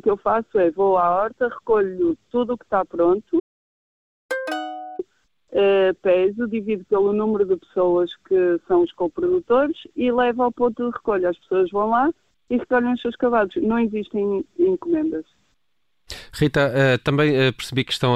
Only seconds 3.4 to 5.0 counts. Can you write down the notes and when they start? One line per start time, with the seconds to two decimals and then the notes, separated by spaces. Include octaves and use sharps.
4.31 C5
4.47 D#4 F#5